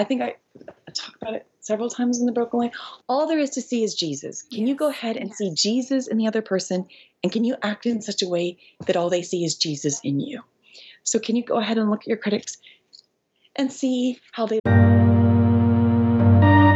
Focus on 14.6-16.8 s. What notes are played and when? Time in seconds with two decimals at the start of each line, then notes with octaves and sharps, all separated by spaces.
14.65 G2 A#2 G4 A#6
16.19 G2
16.42 D4 A#5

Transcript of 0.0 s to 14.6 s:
think I, I talk about it several times in the broken way all there is to see is jesus can yes. you go ahead and yes. see jesus in the other person and can you act in such a way that all they see is jesus in you so can you go ahead and look at your critics and see how they